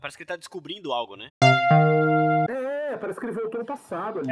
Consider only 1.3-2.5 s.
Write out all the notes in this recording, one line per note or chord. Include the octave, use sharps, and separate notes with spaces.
C3 F5
D#3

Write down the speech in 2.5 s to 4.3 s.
É, parece que ele voltou no passado ali.